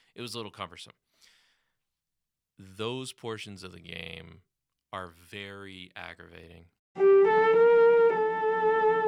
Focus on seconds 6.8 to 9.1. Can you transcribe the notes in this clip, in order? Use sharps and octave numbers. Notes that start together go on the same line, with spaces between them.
G4
A4
A#4
A4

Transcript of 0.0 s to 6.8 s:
It was a little cumbersome. Those portions of the game are very aggravating.